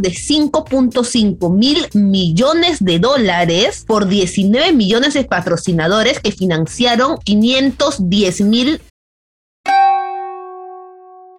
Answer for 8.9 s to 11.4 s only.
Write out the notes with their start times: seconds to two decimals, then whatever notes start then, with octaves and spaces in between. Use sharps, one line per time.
9.66 F#4 G5